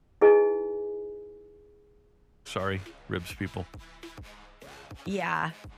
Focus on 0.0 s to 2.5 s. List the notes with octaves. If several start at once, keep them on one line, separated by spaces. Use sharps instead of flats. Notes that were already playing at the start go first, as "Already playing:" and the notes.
D#4 E4 G#4 B4 D#5 G#5